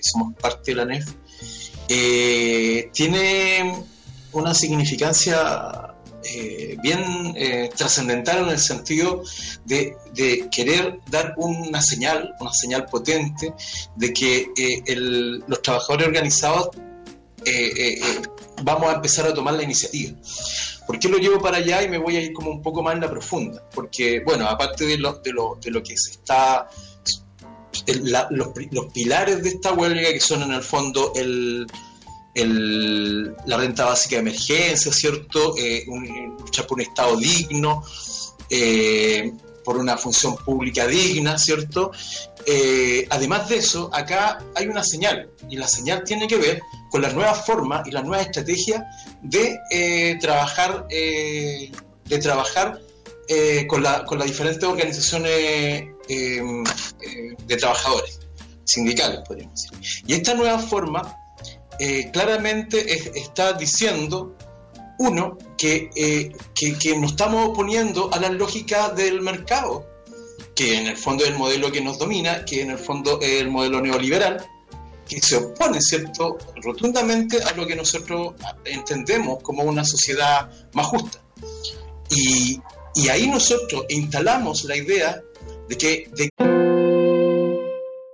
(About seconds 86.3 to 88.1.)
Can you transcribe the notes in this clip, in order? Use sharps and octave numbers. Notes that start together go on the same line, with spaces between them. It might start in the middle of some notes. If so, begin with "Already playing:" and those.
F3 B3 C5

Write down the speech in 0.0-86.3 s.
somos parte de la NEF, eh, tiene una significancia eh, bien trascendental en el sentido de, querer dar una señal, una señal potente de que los trabajadores organizados vamos a empezar a tomar la iniciativa. ¿Por qué lo llevo para allá y me voy a ir como un poco más en la profunda? Porque, bueno, aparte de lo, de lo, de lo que se está... los, pilares de esta huelga, que son en el fondo el, la renta básica de emergencia, ¿cierto? Eh, luchar por un Estado digno, eh, por una función pública digna, ¿cierto? Eh, además de eso, acá hay una señal, y la señal tiene que ver con las nuevas formas y las nuevas estrategias de trabajar, de trabajar con, la, con, las diferentes organizaciones de trabajadores, sindicales, podríamos decir. Y esta nueva forma claramente está diciendo uno, que, que, nos estamos oponiendo a la lógica del mercado, que en el fondo es el modelo que nos domina, que en el fondo es el modelo neoliberal, que se opone, ¿cierto?, rotundamente a lo que nosotros entendemos como una sociedad más justa. Y, y ahí nosotros instalamos la idea de que, de